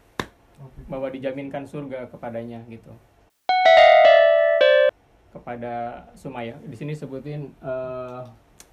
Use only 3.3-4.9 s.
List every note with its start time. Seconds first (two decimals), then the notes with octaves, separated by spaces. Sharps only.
3.49 F#5
3.65 E5 F#5
3.77 D#5 F5
4.05 D5 E5
4.61 C5 D5